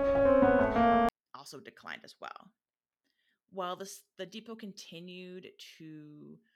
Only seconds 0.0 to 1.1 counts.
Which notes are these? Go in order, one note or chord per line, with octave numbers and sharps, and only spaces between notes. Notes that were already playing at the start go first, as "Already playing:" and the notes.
Already playing: C#4
C#4
C4
B3
A3
A#3
A3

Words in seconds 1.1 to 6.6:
also declined as well. While this, the depot continued to